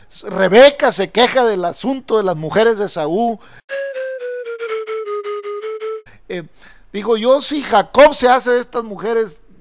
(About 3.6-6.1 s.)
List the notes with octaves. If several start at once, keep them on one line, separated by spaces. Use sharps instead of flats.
C#5
C5
B4
A#4
A#4
A4
A4
G#4
G#4
G#4
A4
A4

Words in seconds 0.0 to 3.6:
Rebeca se queja del asunto de las mujeres de Saúl,